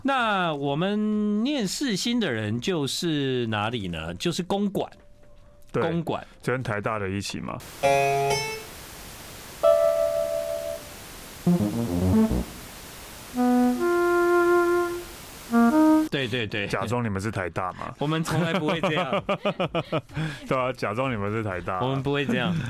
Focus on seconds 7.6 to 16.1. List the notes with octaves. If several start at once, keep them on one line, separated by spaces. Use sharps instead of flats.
C#3
A4
D5 E5
F3
G#2
A#2
F2
F#2
A3
B1
B3
F4
A#3
D#4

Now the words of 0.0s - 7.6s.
那我们念四新的人就是哪里呢？就是公馆。公馆就跟台大的一起嘛？